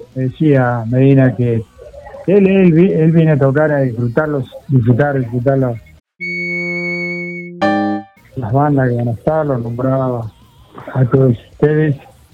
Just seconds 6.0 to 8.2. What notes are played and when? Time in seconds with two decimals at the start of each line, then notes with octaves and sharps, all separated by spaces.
6.21 F3 C#7
7.62 G#2 D5 G5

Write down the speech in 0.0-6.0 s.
decía Medina que él, él, él viene a tocar, a disfrutarlos, disfrutar, disfrutar las,